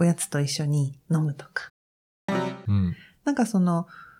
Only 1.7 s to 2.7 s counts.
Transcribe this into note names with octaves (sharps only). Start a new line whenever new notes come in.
C3 F#3 G3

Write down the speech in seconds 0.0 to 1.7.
おやつと一緒に飲むとか。